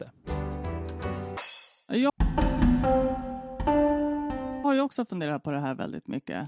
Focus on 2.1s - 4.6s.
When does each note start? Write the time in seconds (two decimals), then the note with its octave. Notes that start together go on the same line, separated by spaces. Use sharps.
2.20 C4
2.38 D4
2.41 C4
2.62 B3
2.83 C4
3.60 C4
3.67 D4
4.30 C4